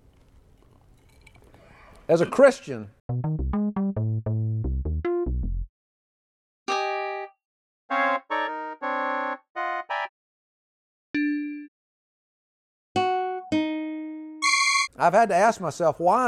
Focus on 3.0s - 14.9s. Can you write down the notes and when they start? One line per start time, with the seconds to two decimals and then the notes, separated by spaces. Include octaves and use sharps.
3.09 B2
3.24 D#3
3.39 C2
3.53 G#3
3.76 G3
3.97 A2
4.26 A2
4.64 C2
4.85 D#2
5.05 F4
5.26 B1
5.43 F1
6.68 G4 D#5 G#5
7.90 C4 C#4 C5 C#5 F5
8.31 D#4 A4 C#5 D5 A#5 C#6
8.47 D#4 A#4
8.82 C4 D4 C#5
9.56 F4 D#5 F#5
9.90 D5 E5 G5 G#5 A#5 B5
11.14 D4
12.96 F#4
13.52 D#4
14.42 C#6 C7 D7